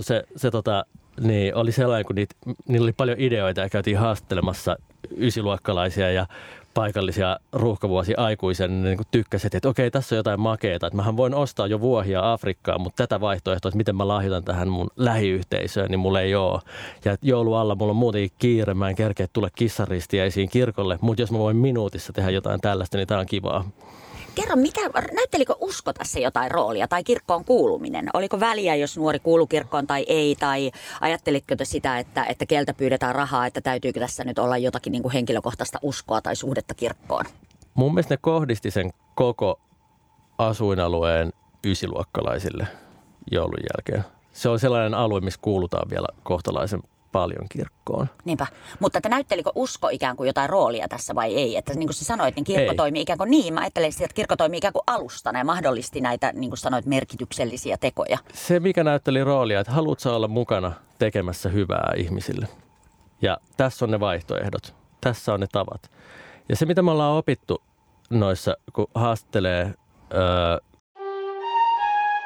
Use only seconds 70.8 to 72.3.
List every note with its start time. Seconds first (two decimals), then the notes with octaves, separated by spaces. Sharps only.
70.97 G4
71.41 A#5
71.80 G#5